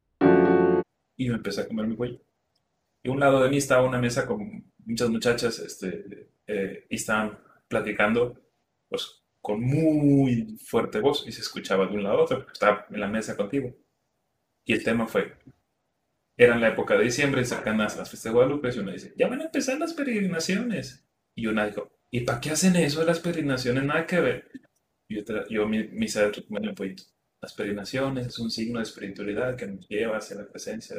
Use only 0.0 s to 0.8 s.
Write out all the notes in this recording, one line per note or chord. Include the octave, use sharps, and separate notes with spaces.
F#2 D3 F3 A3 F#4
F#4